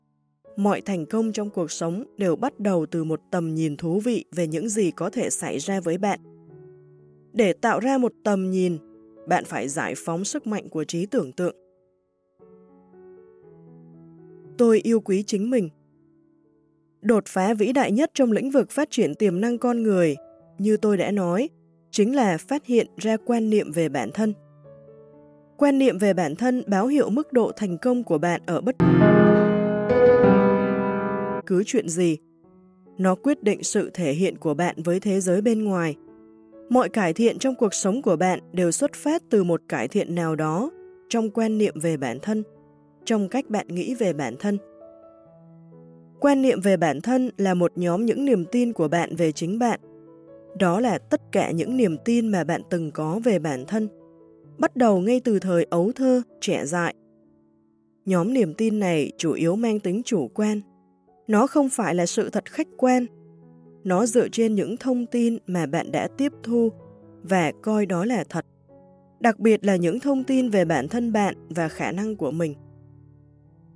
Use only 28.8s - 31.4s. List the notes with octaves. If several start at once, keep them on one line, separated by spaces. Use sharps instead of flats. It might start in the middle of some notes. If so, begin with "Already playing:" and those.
Already playing: C3 D#3 F3
G#3
B3
B3
G3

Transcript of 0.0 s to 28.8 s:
Mọi thành công trong cuộc sống đều bắt đầu từ một tầm nhìn thú vị về những gì có thể xảy ra với bạn. Để tạo ra một tầm nhìn, bạn phải giải phóng sức mạnh của trí tưởng tượng. Tôi yêu quý chính mình. Đột phá vĩ đại nhất trong lĩnh vực phát triển tiềm năng con người, như tôi đã nói, chính là phát hiện ra quan niệm về bản thân. Quan niệm về bản thân báo hiệu mức độ thành công của bạn ở bất